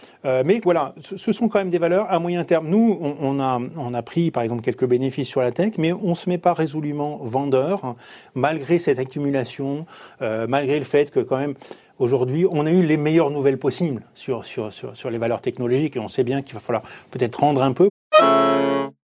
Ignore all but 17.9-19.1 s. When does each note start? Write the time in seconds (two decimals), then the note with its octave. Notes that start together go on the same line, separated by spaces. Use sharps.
18.13 D#5
18.18 C#3 F3 A3 C#4 E5